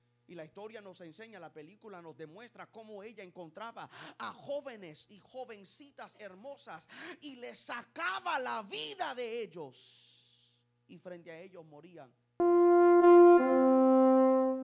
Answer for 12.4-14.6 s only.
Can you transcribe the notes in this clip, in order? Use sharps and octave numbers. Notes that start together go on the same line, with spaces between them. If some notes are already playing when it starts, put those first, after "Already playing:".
Already playing: F4
F4
C4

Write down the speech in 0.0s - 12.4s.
Y la historia nos enseña, la película nos demuestra cómo ella encontraba a jóvenes y jovencitas hermosas y le sacaba la vida de ellos. Y frente a ellos morían.